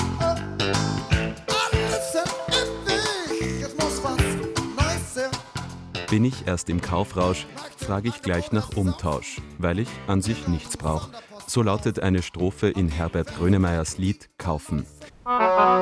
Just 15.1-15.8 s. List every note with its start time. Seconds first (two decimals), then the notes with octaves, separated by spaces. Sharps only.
15.27 B3
15.39 F#3 A3
15.57 G#3
15.66 B3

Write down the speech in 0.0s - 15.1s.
oh. Alles ewig, es muss was Neues her. Bin ich erst im Kaufrausch, frage ich gleich nach Umtausch, weil ich an sich nichts brauche so lautet eine Strophe in Herbert Grönemeyers Lied Kaufen.